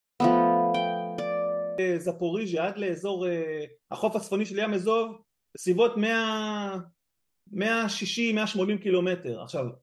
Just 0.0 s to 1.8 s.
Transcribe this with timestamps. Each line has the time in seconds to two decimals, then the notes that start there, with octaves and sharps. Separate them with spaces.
0.20 F3 A3 B3
0.74 G5
1.18 D5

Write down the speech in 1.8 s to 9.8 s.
זפוריז'ה עד לאזור החוף הצפוני של ים אזוב, בסביבות 100... 160-180 קילומטר. עכשיו,